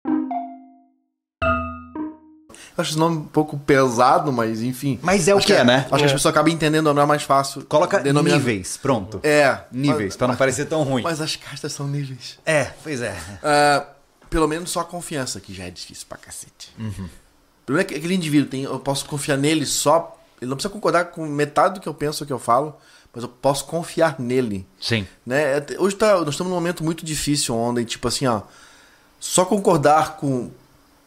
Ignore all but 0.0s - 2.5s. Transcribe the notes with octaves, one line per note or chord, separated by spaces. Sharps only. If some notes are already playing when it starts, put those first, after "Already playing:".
C4 D#4
F5
E2 B3 E5 D#6 F6 E7
D#4